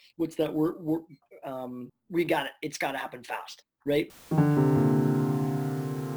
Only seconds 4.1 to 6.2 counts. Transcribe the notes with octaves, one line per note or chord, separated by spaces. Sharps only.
D#3
D3
C3
A#2